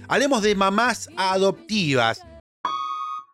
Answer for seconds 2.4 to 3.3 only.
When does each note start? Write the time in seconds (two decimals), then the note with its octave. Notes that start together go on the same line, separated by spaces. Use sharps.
2.65 C#6 D#6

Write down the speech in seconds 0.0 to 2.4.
Hablemos de mamás adoptivas.